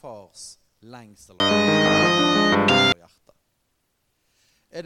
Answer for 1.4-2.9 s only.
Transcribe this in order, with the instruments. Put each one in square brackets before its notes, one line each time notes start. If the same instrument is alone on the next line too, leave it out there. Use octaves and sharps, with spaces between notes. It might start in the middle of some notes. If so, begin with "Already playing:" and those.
Already playing: [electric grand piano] G2 [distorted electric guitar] D#5
[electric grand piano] G#3
D#3
G#1
F3
D4
G#3
G2
[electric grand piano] C3 [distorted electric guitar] F5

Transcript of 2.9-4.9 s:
og hjerte? Er